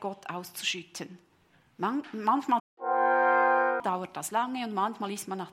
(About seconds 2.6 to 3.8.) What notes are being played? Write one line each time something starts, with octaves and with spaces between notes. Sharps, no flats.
B3 F4 A#4 C5 F#5 G5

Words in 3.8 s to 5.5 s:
dauert das lange und manchmal ist man nach